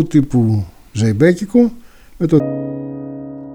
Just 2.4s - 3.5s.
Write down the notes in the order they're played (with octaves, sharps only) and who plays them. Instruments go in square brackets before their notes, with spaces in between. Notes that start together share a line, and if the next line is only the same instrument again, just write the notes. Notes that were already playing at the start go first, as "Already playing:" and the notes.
Already playing: [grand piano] C#3 B3 D#4 D#5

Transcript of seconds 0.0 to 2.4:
τύπου ζεϊμπέκικο με τον